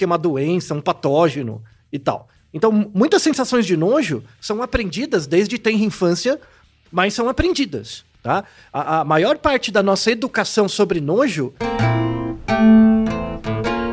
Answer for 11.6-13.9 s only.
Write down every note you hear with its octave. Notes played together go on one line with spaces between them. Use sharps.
A#3 C4
A#2 C4 E4
A3 G4
E2 C4
D2 A2
A#3 C#4 F4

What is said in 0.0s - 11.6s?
uma doença, um patógeno e tal. Então, muitas sensações de nojo são aprendidas desde tenra infância, mas são aprendidas, tá? A, a, maior parte da nossa educação sobre nojo